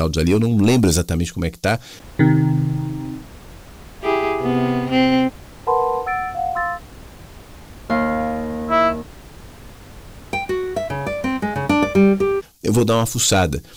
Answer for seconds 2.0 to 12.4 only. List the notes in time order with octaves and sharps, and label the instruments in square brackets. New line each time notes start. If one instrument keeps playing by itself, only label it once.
[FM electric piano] C3 D#3
[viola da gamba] E4 G4 G#4
C3 B3
C4
[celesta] A#4 B4 F#5 A5 B5 C6
F#5 E6 A6 D7
F5 F#5
F5 C6 E6 A6
[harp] D#2 F5
[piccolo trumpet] E4
[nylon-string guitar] G5
F#4
E5
C#3
D5
C4
G#3
C#3
D4
D5
G3
G4